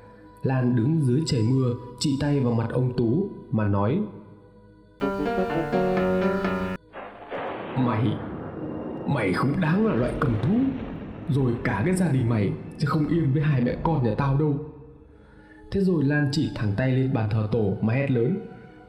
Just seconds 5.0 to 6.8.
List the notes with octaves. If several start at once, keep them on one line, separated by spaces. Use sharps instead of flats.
C#3 G3
D3
A#3
F#3
D3 E3
F#3 A#3
F#2
G3
F#2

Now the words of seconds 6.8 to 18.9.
Mày, mày không đáng là loại cầm thú Rồi cả cái gia đình mày sẽ không yên với hai mẹ con nhà tao đâu Thế rồi Lan chỉ thẳng tay lên bàn thờ tổ mà hét lớn